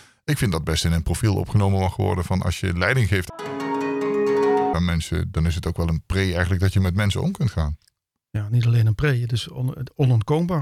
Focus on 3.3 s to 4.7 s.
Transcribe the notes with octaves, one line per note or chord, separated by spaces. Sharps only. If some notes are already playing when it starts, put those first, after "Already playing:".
Already playing: E4
G#4 B4
C#3
A#4 C#5
D#4
B4 D#5
G#3 C#5
D#5
C#3 A#4 C#5
B4
F#4 A#4
C#3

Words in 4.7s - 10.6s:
aan mensen, dan is het ook wel een pre eigenlijk dat je met mensen om kunt gaan. Ja, niet alleen een pre. Het is on, onontkoombaar.